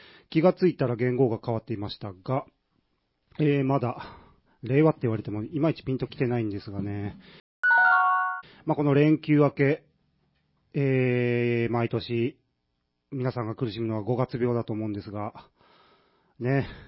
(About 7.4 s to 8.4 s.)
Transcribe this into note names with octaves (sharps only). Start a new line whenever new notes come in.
F#6
A#5
F#5
F6
C#6